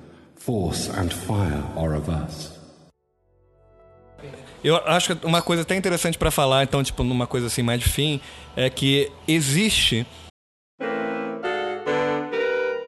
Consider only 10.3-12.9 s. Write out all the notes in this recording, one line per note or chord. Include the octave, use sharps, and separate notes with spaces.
E3 A3 A#3 C4 C#4 B4
G#2 F#4 G#4 A4 D5 F5
D3 B3 D4
D#2 G3 A#4 B4